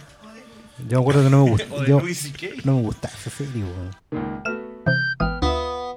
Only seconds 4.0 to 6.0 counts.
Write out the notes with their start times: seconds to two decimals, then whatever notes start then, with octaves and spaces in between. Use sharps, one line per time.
4.12 C#2 A#2 D#3
4.45 A3 B3 F#4 F6 E7
4.86 C3 E3 G6
5.20 G#1 E3 B3 G5 D#6 F6
5.42 D2 B3 F4 E5 D#6